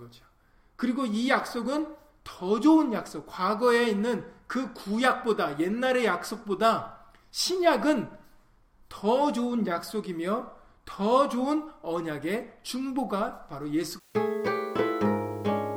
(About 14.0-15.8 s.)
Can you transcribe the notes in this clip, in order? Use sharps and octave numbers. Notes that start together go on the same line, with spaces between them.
A3 G#4
G4 B4 C#5
E4 F4 A4 B4
G#2 A#4
G#3 C#4 D4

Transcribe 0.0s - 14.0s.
거죠. 그리고 이 약속은 더 좋은 약속, 과거에 있는 그 구약보다 옛날의 약속보다 신약은 더 좋은 약속이며 더 좋은 언약의 중보가 바로 예수